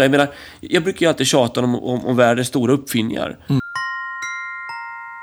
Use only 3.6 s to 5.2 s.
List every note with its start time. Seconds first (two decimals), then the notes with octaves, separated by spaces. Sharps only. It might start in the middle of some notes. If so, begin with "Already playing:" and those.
Already playing: F6
3.75 C6 A#6
4.22 F6 C7
4.69 A#5